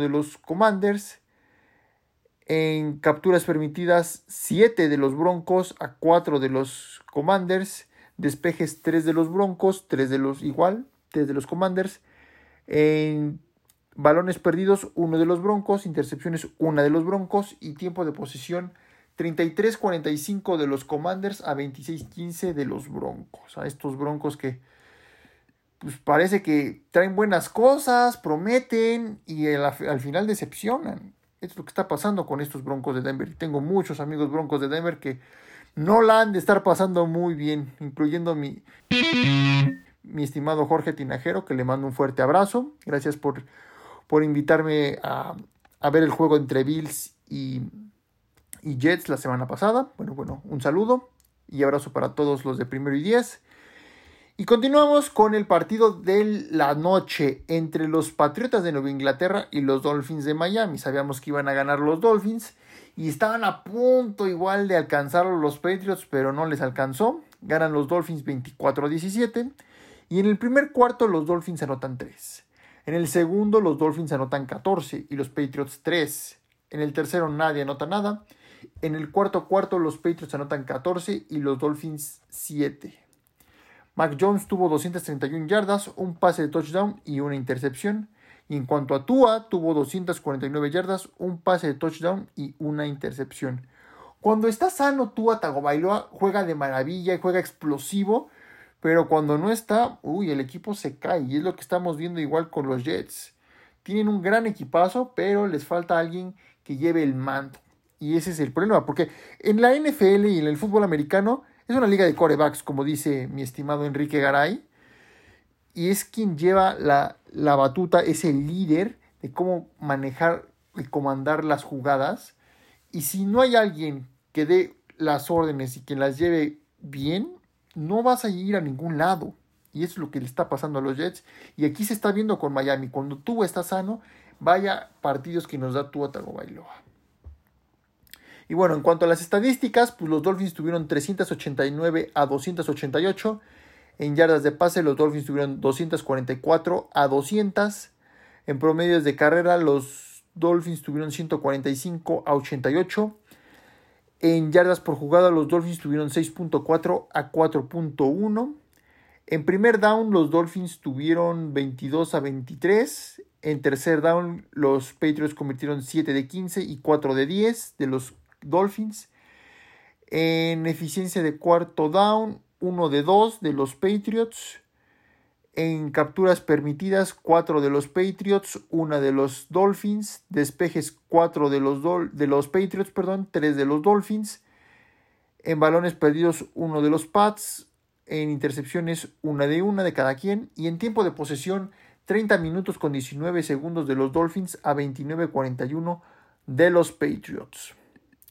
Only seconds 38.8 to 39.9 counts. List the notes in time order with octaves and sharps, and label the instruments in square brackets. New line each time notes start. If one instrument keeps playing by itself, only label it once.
[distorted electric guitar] B3
E4
B3
C#3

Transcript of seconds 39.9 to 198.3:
mi estimado Jorge Tinajero, que le mando un fuerte abrazo. Gracias por, por invitarme a, a ver el juego entre Bills y, y Jets la semana pasada. Bueno, bueno, un saludo y abrazo para todos los de primero y diez. Y continuamos con el partido de la noche entre los Patriotas de Nueva Inglaterra y los Dolphins de Miami. Sabíamos que iban a ganar los Dolphins y estaban a punto igual de alcanzar los Patriots, pero no les alcanzó. Ganan los Dolphins 24-17 y en el primer cuarto los Dolphins anotan 3. En el segundo los Dolphins anotan 14 y los Patriots 3. En el tercero nadie anota nada. En el cuarto cuarto los Patriots anotan 14 y los Dolphins 7. Mac Jones tuvo 231 yardas, un pase de touchdown y una intercepción. Y en cuanto a Tua, tuvo 249 yardas, un pase de touchdown y una intercepción. Cuando está sano, Tua Tagovailoa juega de maravilla y juega explosivo, pero cuando no está, uy, el equipo se cae. Y es lo que estamos viendo igual con los Jets. Tienen un gran equipazo, pero les falta alguien que lleve el manto. Y ese es el problema, porque en la NFL y en el fútbol americano es una liga de corebacks, como dice mi estimado Enrique Garay. Y es quien lleva la, la batuta, es el líder de cómo manejar y comandar las jugadas. Y si no hay alguien que dé las órdenes y que las lleve bien, no vas a ir a ningún lado. Y eso es lo que le está pasando a los Jets. Y aquí se está viendo con Miami. Cuando tú estás sano, vaya partidos que nos da tu Bailoa. Y bueno, en cuanto a las estadísticas, pues los Dolphins tuvieron 389 a 288. En yardas de pase, los Dolphins tuvieron 244 a 200. En promedios de carrera, los Dolphins tuvieron 145 a 88. En yardas por jugada, los Dolphins tuvieron 6.4 a 4.1. En primer down, los Dolphins tuvieron 22 a 23. En tercer down, los Patriots convirtieron 7 de 15 y 4 de 10 de los Dolphins. En eficiencia de cuarto down, 1 de 2 de los Patriots. En capturas permitidas, 4 de los Patriots, 1 de los Dolphins. Despejes, 4 de los, de los Patriots, perdón, 3 de los Dolphins. En balones perdidos, 1 de los Pats. En intercepciones, 1 de 1 de cada quien. Y en tiempo de posesión, 30 minutos con 19 segundos de los Dolphins a 29-41 de los Patriots.